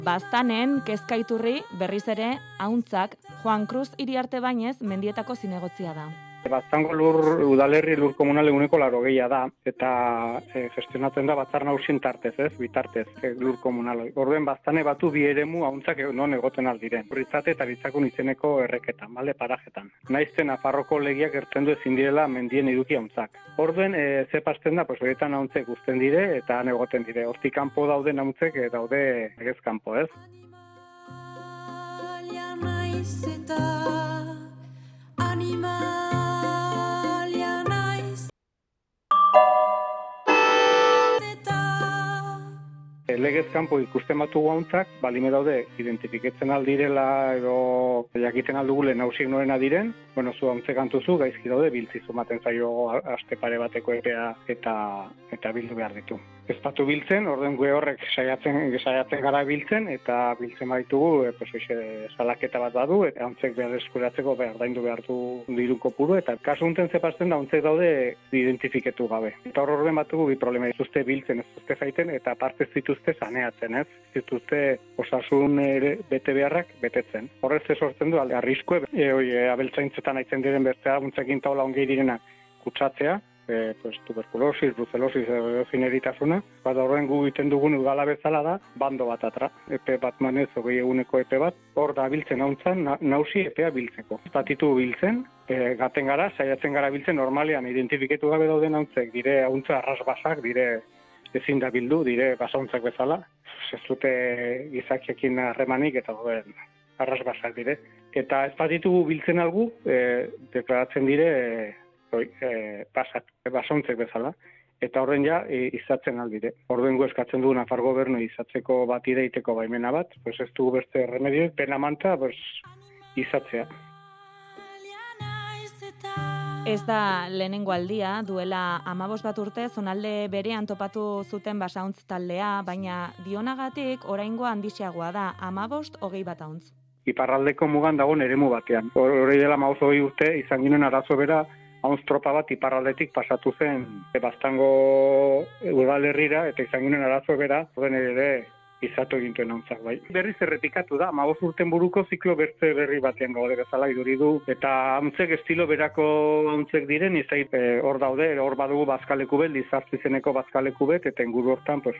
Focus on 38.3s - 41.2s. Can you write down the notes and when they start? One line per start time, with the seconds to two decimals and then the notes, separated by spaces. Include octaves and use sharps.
39.11 D6
39.34 D#5 F#5 B5
40.28 D#4 F#4 G4 A4 B4 A#5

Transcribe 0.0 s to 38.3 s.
baztanen, kezkaiturri, berriz ere, hauntzak, Juan Cruz iriarte bainez, mendietako zinegotzia da. Baztango lur udalerri lur komunal eguneko laro gehia da, eta e, gestionatzen da batzar nausien tartez, ez, bitartez, e, lur komunal. Orduen baztane batu bi eremu hauntzak e- non egoten aldiren. Horritzate eta ritzakun izeneko erreketan, bale, parajetan. Naizten afarroko legiak ertzen du ezin direla mendien eduki hauntzak. Orduen, e, ze pasten da, pues horietan hauntzek guzten dire eta han egoten dire. Hortik kanpo dauden hauntzek e, daude egez kanpo, ez? Animalia